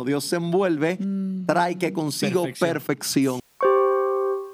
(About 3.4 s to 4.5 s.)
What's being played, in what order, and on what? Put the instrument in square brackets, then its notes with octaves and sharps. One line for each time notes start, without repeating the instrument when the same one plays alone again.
[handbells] G4 C5 C#6